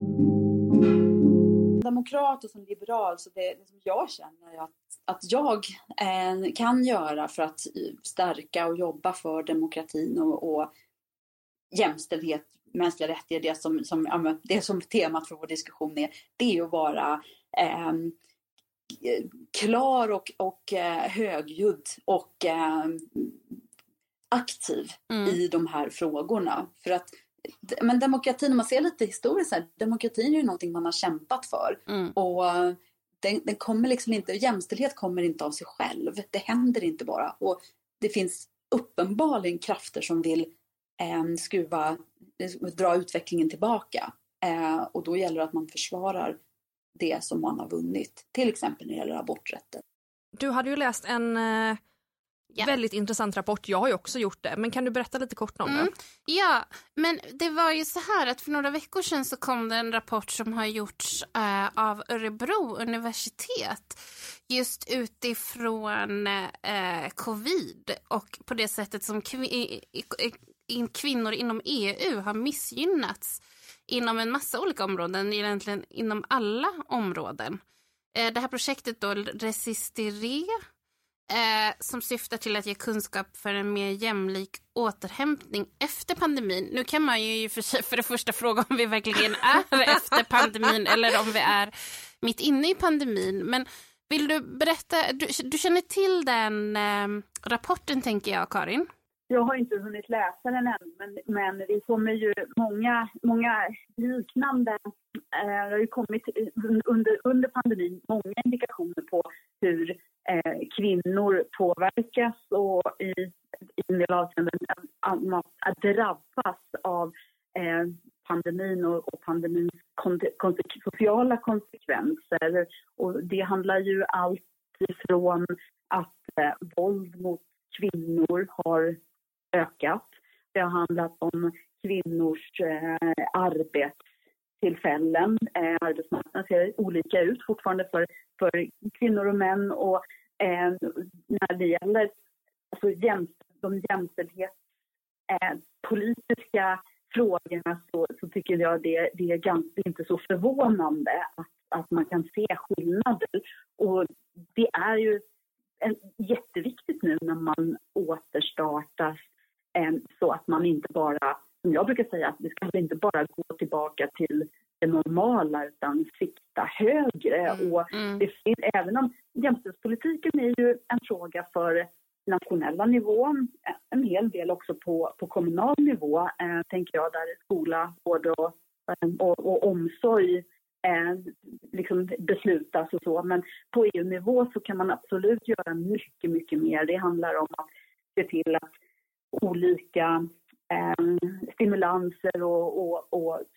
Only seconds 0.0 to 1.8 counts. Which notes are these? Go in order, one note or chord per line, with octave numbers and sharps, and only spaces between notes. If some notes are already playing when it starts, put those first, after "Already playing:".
Already playing: G#2 D#3 G3
G#2 D#3 G3
G#2 F3 G#3
G#2 F3 G#3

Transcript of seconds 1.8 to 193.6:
demokrat och som liberal, så det, det som jag känner att, att jag eh, kan göra för att stärka och jobba för demokratin och, och jämställdhet, mänskliga rättigheter, det som, som, det som temat för vår diskussion är, det är att vara eh, klar och, och eh, högljudd och eh, aktiv mm. i de här frågorna. För att men demokratin, om man ser lite historiskt här, demokratin är ju någonting man har kämpat för. Mm. Och den, den, kommer liksom inte, jämställdhet kommer inte av sig själv. Det händer inte bara. Och det finns uppenbarligen krafter som vill eh, skruva, dra utvecklingen tillbaka. Eh, och då gäller det att man försvarar det som man har vunnit, till exempel när det gäller aborträtten. du hade ju läst en eh, Ja. Väldigt intressant rapport, jag har ju också gjort det, men kan du berätta lite kort om mm. det? Ja, men det var ju så här att för några veckor sedan så kom det en rapport som har gjorts äh, av Örebro universitet just utifrån äh, covid och på det sättet som kv kvinnor inom EU har missgynnats inom en massa olika områden, egentligen inom alla områden. Äh, det här projektet då, Resistere, eh, som syftar till att ge kunskap för en mer jämlik återhämtning efter pandemin. Nu kan man ju för, sig, för det första fråga om vi verkligen är efter pandemin eller om vi är mitt inne i pandemin. Men vill du berätta, du, du känner till den eh, rapporten tänker jag, Karin? Jag har inte hunnit läsa den än, men, men det kommer ju många, många liknande... Eh, det har ju kommit under, under pandemin många indikationer på hur eh, kvinnor påverkas och i, i en del avseenden att drabbas av eh, pandemin och, och pandemins konse sociala konsekvenser. Och det handlar ju allt ifrån att eh, våld mot kvinnor har ökat. Det har handlat om kvinnors eh, arbetstillfällen. Eh, arbetsmarknaden ser olika ut fortfarande för, för kvinnor och män. Och eh, när det gäller alltså, jämst de jämställdhetspolitiska eh, frågorna så, så, tycker jag det, det är ganska, inte så förvånande att, att man kan se skillnader. Och det är ju en, jätteviktigt nu när man återstartar så att man inte bara, som jag brukar säga, att vi ska inte bara gå tillbaka till det normala utan sikta högre. Mm. Och mm. det finns, även om jämställdhetspolitiken är ju en fråga för nationella nivån, en hel del också på, på kommunal nivå, eh, tänker jag, där skola, vård och, och, och omsorg eh, liksom beslutas och så. Men på EU-nivå så kan man absolut göra mycket, mycket mer. Det handlar om att se till att olika eh, stimulanser och, och, och